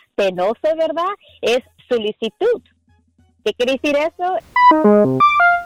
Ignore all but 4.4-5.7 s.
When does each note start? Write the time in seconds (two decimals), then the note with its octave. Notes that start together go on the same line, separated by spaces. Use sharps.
4.56 B5
4.71 D#4
4.84 G#3
5.05 C3
5.20 D6
5.40 F5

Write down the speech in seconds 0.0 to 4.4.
penoso, ¿verdad? Es solicitud. ¿Qué quiere decir eso?